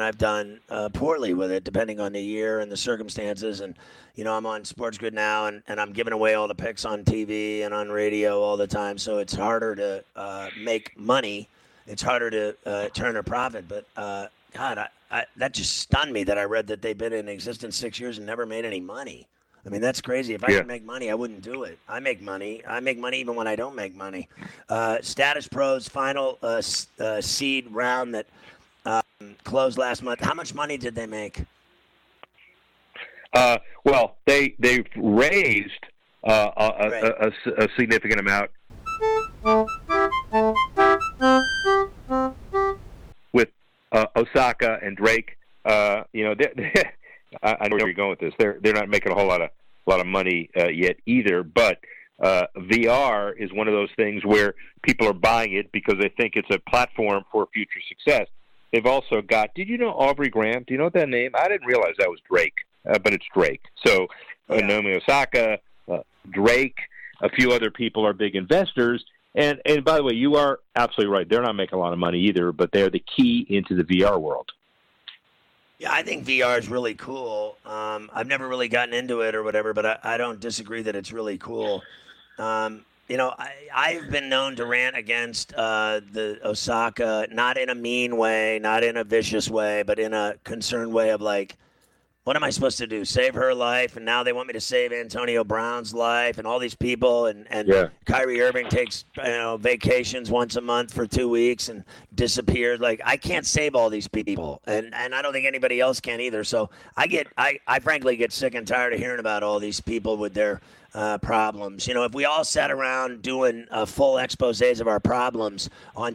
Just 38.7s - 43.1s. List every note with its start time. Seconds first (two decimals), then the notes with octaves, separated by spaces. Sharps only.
38.86 E6
39.01 A4
39.16 E6
39.45 A3 D6
39.68 E6
39.89 E4 G4 D6
40.11 C6
40.33 A3 A5
40.56 C6
40.78 E4 G4 G5
41.00 E6
41.21 C4 G6
41.66 G4
42.10 C4
42.54 G4